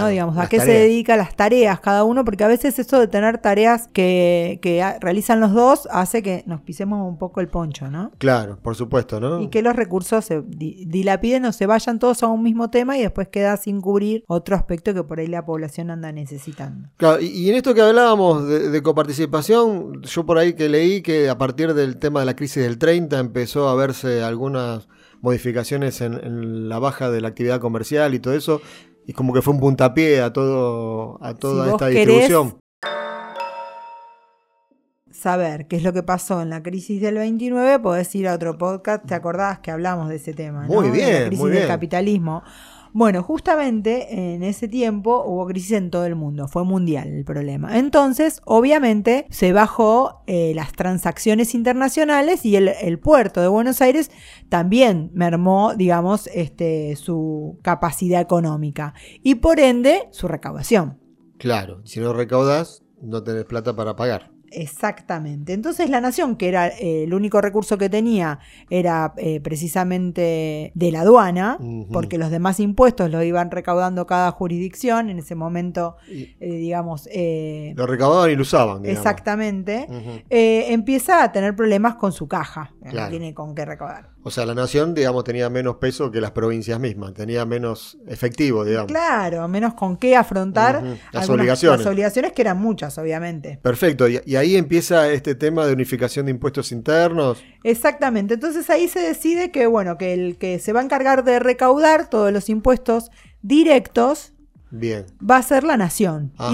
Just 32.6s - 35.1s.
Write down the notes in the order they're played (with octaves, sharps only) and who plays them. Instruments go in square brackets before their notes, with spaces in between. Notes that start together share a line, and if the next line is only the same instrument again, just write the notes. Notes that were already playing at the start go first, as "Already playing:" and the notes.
[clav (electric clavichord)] F3 F#3 A3 [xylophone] D5 A6
[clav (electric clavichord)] A#4 E5 [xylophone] C#5 A#5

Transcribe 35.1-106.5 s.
saber qué es lo que pasó en la crisis del 29, podés ir a otro podcast, ¿te acordás que hablamos de ese tema? ¿no? Muy De bien, la crisis muy del capitalismo. Bueno, justamente en ese tiempo hubo crisis en todo el mundo, fue mundial el problema. Entonces, obviamente, se bajó eh, las transacciones internacionales y el, el puerto de Buenos Aires también mermó, digamos, este, su capacidad económica y por ende su recaudación. Claro, si no recaudas, no tenés plata para pagar. Exactamente. Entonces la nación, que era eh, el único recurso que tenía, era eh, precisamente de la aduana, porque los demás impuestos los iban recaudando cada jurisdicción. En ese momento, eh, digamos, lo recaudaban y lo usaban, digamos. exactamente, empieza a tener problemas con su caja. No Claro. tiene con qué recaudar. O sea, la nación, digamos, tenía menos peso que las provincias mismas, tenía menos efectivo, digamos. Claro, menos con qué afrontar. Las algunas- obligaciones. Las obligaciones que eran muchas, obviamente. Perfecto, y, y ahí empieza este tema de unificación de impuestos internos. Exactamente. Entonces ahí se decide que, bueno, que el que se va a encargar de recaudar todos los impuestos directos Bien. va a ser la nación Ajá.